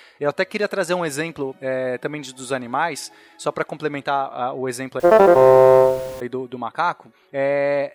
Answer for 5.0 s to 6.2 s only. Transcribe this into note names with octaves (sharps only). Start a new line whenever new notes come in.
F3
A3
G3
F3
C3